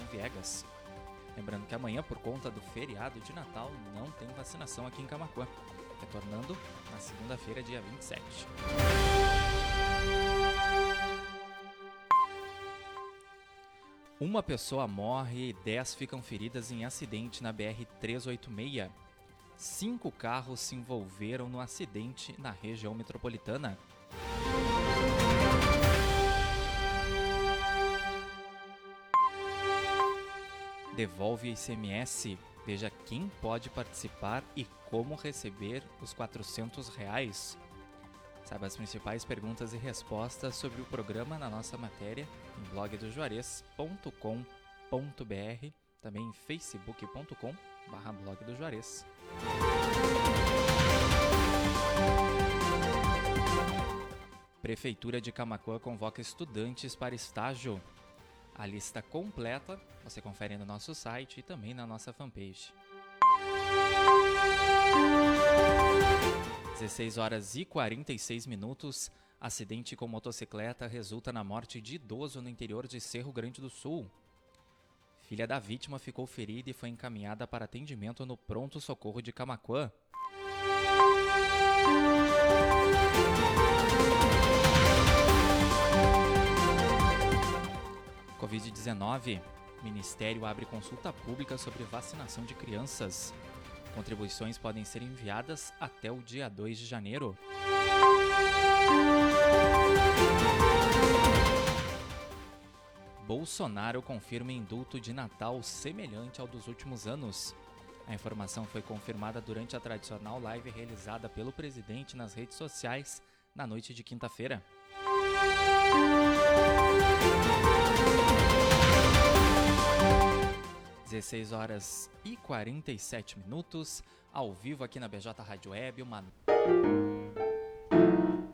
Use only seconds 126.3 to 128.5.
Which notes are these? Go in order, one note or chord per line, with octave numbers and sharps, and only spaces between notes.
G#4 A#4 D5 D#5 F#5
F3 G4
G#2 A#3
A4 G5
B1 E3 F3 A3 D#4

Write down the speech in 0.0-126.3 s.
Viegas. Lembrando que amanhã, por conta do feriado de Natal, não tem vacinação aqui em Camacuã retornando na segunda-feira, dia 27. Uma pessoa morre e 10 ficam feridas em acidente na BR-386. Cinco carros se envolveram no acidente na região metropolitana. Devolve ICMS. Veja quem pode participar e como receber os 400 reais. Saiba as principais perguntas e respostas sobre o programa na nossa matéria em blogdojuarez.com.br, também em facebook.com barra blog do Juarez. Prefeitura de Camacuã convoca estudantes para estágio. A lista completa você confere no nosso site e também na nossa fanpage. 16 horas e 46 minutos. Acidente com motocicleta resulta na morte de idoso no interior de Cerro Grande do Sul. Filha da vítima ficou ferida e foi encaminhada para atendimento no pronto socorro de Camaquã. Covid-19. Ministério abre consulta pública sobre vacinação de crianças. Contribuições podem ser enviadas até o dia 2 de janeiro. Bolsonaro confirma indulto de Natal semelhante ao dos últimos anos. A informação foi confirmada durante a tradicional live realizada pelo presidente nas redes sociais na noite de quinta-feira. 16 horas e 47 minutos, ao vivo aqui na BJ Rádio Web, uma